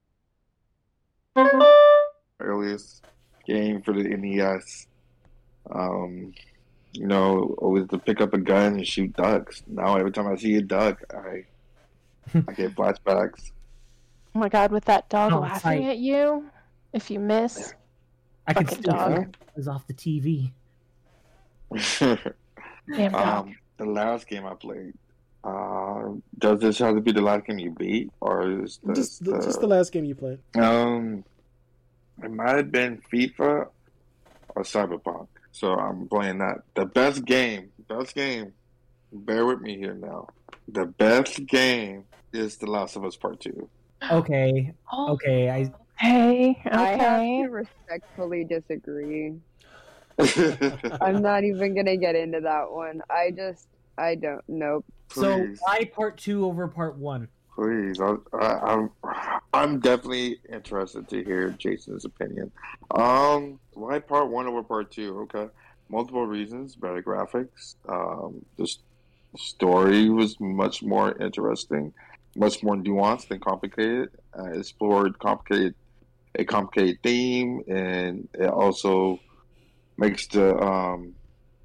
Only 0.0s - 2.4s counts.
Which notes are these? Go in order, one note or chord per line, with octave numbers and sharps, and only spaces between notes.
C4
C#5
C4
D5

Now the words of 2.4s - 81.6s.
earliest game for the NES. Um, you know, always to pick up a gun and shoot ducks. Now every time I see a duck, I I get flashbacks. Oh my god, with that dog Oh, laughing tight. at you. If you miss, I can still dog. hear it off the TV. damn dog. um, the last game I played. Uh, does this have to be the last game you beat, or is this Just the, the, just the last game you played. Um, it might have been FIFA or Cyberpunk. So I'm playing that. The best game, best game. Bear with me here now. The best game is The Last of Us Part Two. Okay. Oh, Okay. I okay, I have to respectfully disagree. I'm not even gonna get into that one. I just, I don't. Nope. so why part two over part one? please. I, I, I'm, I'm definitely interested to hear Jason's opinion. Um, why Part One over Part Two? Okay, multiple reasons. Better graphics. Um, the story was much more interesting, much more nuanced and complicated. Uh, explored complicated a complicated theme, and it also makes the um